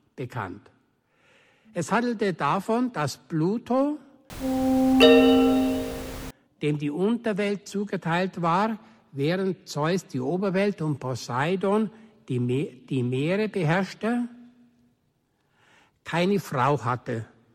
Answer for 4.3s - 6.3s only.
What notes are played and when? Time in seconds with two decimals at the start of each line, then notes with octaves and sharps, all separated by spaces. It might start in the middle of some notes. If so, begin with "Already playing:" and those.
4.42 C4
5.00 G#4 A#4 D#5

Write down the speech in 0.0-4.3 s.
bekannt. Es handelte davon, dass Pluto,